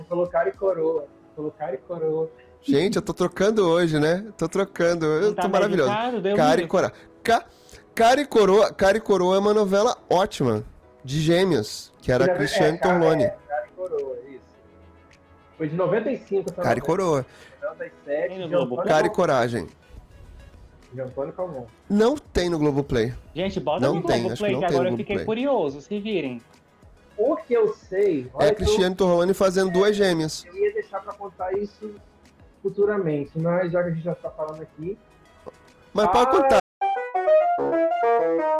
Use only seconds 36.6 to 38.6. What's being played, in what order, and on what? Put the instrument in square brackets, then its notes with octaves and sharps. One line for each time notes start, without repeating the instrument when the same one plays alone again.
[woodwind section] G5
B4
F#4
D#5
F5
C#2
E4
F5
A#3
E3
D#4